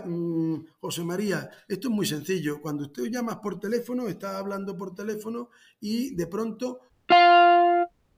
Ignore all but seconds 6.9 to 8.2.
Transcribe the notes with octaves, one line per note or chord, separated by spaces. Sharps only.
F4 F5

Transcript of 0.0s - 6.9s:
mm, José María, esto es muy sencillo, cuando usted llamas por teléfono, estás hablando por teléfono y de pronto